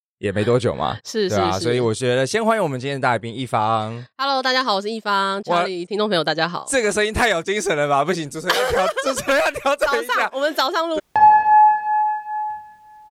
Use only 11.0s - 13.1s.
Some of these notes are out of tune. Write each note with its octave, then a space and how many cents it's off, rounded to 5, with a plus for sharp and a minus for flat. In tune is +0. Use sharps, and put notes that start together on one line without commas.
G#5 +40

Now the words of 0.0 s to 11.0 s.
也没多久嘛， 是，对啊，是是，所以我觉得先欢迎我们今天的大来宾一方。Hello，大家好，我是一方。家里听众朋友大家好。这个声音太有精神了吧？不行， 主持人要调，主持人要调整一下。早上，我们早上录音。